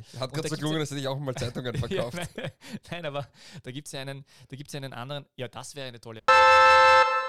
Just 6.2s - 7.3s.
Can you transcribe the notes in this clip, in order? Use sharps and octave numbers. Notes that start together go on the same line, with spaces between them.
C5 A5 E6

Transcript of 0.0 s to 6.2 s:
ich. Hat gerade so gelungen, dass hätte ich auch mal Zeitungen verkauft. Ja, nein, nein, aber da gibt es ja, einen, da gibt's ja einen anderen, ja, das wäre eine tolle